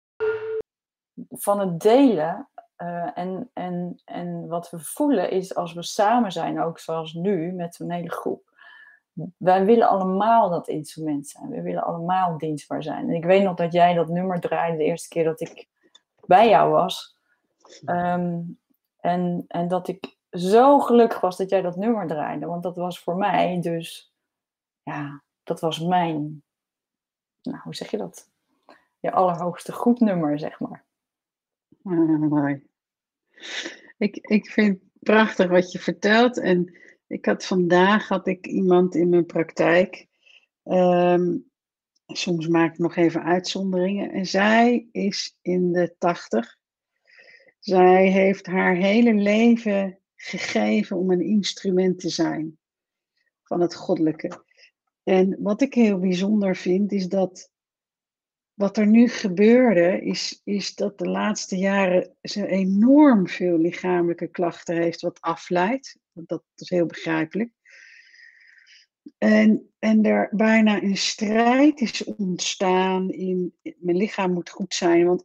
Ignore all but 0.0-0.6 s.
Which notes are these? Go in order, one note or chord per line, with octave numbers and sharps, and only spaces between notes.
A4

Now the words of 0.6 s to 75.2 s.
van het delen. Uh, en, en, en wat we voelen is als we samen zijn, ook zoals nu met een hele groep. Wij willen allemaal dat instrument zijn. We willen allemaal dienstbaar zijn. En ik weet nog dat jij dat nummer draaide de eerste keer dat ik bij jou was. Um, en, en dat ik zo gelukkig was dat jij dat nummer draaide. Want dat was voor mij dus, ja, dat was mijn, nou, hoe zeg je dat? Je allerhoogste goed nummer, zeg maar. Ah, mooi. Ik, ik vind het prachtig wat je vertelt. En ik had vandaag had ik iemand in mijn praktijk. Ehm, soms maak ik nog even uitzonderingen. En zij is in de tachtig. Zij heeft haar hele leven gegeven om een instrument te zijn van het goddelijke. En wat ik heel bijzonder vind, is dat wat er nu gebeurde, is, is dat de laatste jaren ze enorm veel lichamelijke klachten heeft, wat afleidt. Dat is heel begrijpelijk. En, en er bijna een strijd is ontstaan in, mijn lichaam moet goed zijn, want,